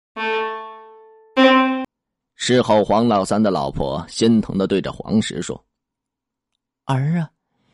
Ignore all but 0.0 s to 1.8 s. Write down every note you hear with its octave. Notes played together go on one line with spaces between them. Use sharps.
A3
C4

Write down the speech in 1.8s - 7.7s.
事后，黄老三的老婆心疼的对着黄石说：“儿啊，